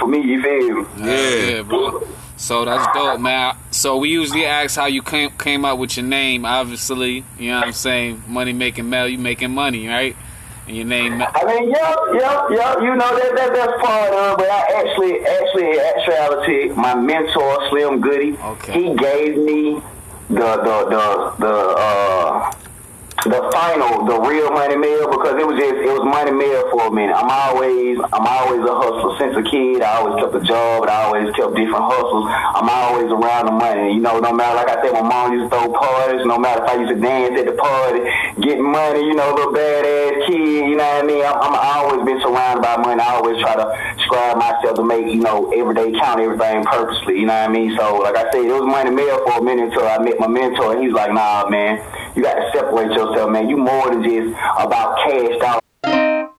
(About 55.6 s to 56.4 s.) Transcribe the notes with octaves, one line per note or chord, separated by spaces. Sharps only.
C4 D#4 D#5 F5